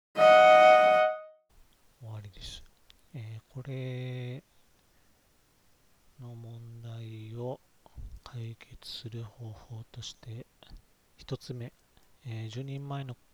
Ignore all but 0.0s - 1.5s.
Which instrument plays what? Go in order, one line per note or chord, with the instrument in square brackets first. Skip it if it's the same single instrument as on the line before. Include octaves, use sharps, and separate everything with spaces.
[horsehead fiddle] D#5 F#5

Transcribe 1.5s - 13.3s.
終わりです。えー、これの問題を解決する方法として、1つ目、えー、10人前の